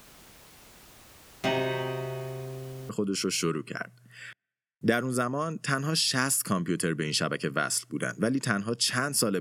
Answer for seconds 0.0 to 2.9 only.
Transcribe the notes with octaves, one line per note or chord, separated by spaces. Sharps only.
C3 D#4 F#4 F#5